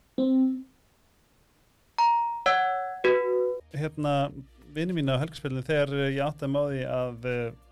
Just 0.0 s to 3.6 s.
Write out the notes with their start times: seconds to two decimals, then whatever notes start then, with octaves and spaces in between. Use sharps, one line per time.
0.18 C4
1.98 A#5
2.46 C#5 F#5 E6 G#6
3.04 F#4 B4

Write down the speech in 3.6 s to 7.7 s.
hérna vinni mína á helgspilinu þegar uh, ég átti að máði að uh,